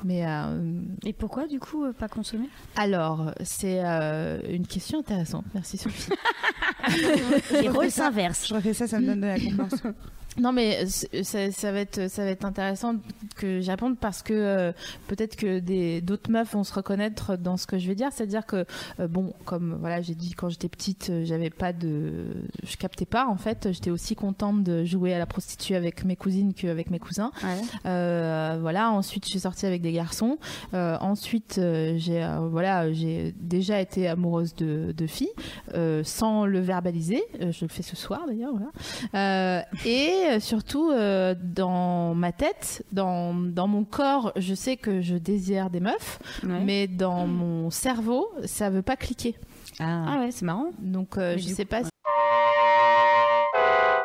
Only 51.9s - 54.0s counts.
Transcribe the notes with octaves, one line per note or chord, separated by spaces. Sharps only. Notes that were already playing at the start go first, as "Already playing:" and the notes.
D5 A#5 C6
G4 G#4 B4 C5 E5 F#5